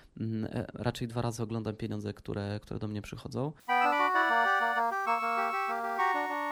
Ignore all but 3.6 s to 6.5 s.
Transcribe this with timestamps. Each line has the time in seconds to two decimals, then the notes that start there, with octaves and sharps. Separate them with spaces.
3.69 B3 G5 B5
3.81 D4 E6
3.92 B5 D6
3.99 F#4
4.14 E4 D5 F#5
4.30 A#3
4.45 G4
4.61 A#3
4.76 A#3
4.91 G4
5.06 A#3 C#6 E6
5.22 A#3
5.37 G4
5.53 G4
5.68 A#3
5.83 G4
5.98 F#4 A#5 C#6
6.14 D4
6.29 D4